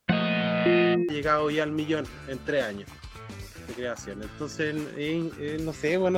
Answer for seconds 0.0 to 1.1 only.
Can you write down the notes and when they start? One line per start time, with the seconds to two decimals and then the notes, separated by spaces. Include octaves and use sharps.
0.09 F3 A3 A#3 D#5 F#5
0.66 F4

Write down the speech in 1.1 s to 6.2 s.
llegado ya al millón en tres años de creación. Entonces, no sé, bueno,